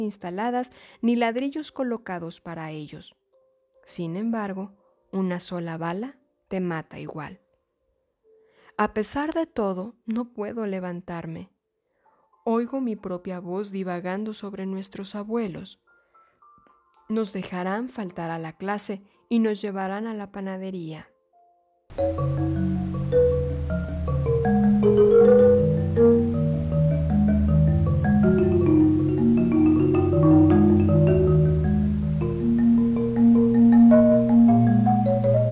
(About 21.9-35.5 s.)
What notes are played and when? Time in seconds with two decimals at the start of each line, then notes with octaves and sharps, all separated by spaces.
21.98 F2 C#5
22.18 C#3
22.37 F2
22.56 F#3
22.75 F2
22.94 C#3
23.12 D#2 B4
23.31 C#3
23.50 D#2
23.70 F3
23.88 D#2
24.08 C#3
24.26 B2
24.45 G#3
24.63 G#3
24.82 B2 G#4
24.97 G#4
25.02 B2
25.11 A#4
25.21 G#3 B4
25.39 F#2 B4
25.58 D#3
25.78 F#2
25.96 A#3 A#4
26.16 F#2
26.34 D#3
26.54 D#2
26.72 D#3
26.92 D#2
27.10 G#3
27.29 D#2
27.48 D#3
27.68 F#2
27.86 C#3
28.04 G#3
28.23 F3 F#4
28.38 F4
28.43 F#2
28.52 F4
28.61 C#3
28.66 D#4
28.81 F#2 F4
28.99 C#3
29.09 F#4
29.18 A#3
29.37 F3 F4
29.52 D#4
29.56 F#2
29.66 F4
29.76 C#3 F#4
29.94 F#2 F4
30.13 D#3
30.23 D#4
30.32 F#2
30.50 G#3 F4
30.70 F#2
30.80 F4
30.89 D#3
31.07 D#2 F#4
31.27 D#3
31.46 D#2
31.64 G#3
31.83 D#2
32.03 D#3
32.21 B2 F4
32.40 A#3
32.59 A#3
32.78 B2
32.97 B2
33.16 A#3
33.35 B2
33.54 A#3
33.73 A#3
33.91 B2 D#5
34.11 B2
34.29 A#3
34.48 A#2 F5
34.67 G#3
34.86 G#3 F#5
35.05 A#2 C#5
35.24 A#2 C#5
35.34 D#5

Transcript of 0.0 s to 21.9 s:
instaladas ni ladrillos colocados para ellos. Sin embargo, una sola bala te mata igual. A pesar de todo, no puedo levantarme. Oigo mi propia voz divagando sobre nuestros abuelos. Nos dejarán faltar a la clase y nos llevarán a la panadería.